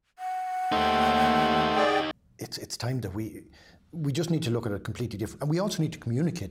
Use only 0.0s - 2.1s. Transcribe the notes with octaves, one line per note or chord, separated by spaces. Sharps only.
F#5
D#2 A3 D#4 G4 C5
G#4 D5 G5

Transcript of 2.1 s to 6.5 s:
it's it's time that we we just need to look at it completely different, and we also need to communicate